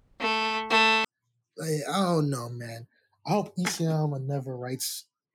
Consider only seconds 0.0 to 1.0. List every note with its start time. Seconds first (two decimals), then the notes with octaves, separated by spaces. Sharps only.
0.20 A3
0.70 A3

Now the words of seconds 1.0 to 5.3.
Like, I don't know, man. I hope Isayama never writes